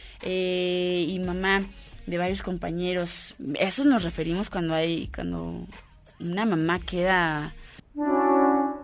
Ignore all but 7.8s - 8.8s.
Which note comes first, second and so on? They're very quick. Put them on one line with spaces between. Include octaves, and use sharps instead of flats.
D4 E4 C#4 F#4